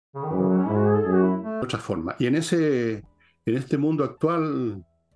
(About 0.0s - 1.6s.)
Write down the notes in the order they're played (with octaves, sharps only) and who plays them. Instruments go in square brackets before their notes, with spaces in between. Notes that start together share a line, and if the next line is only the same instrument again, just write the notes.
[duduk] C#3
D#3
[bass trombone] F#2 [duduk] E3
[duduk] C#3
F#3
C#4
[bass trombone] G#2 [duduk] E4
[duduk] F#4
G#4
A4
[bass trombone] F#2 [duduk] G#4
[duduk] F#4
E4
A3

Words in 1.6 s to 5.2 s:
otra forma. Y en, ese, en este mundo actual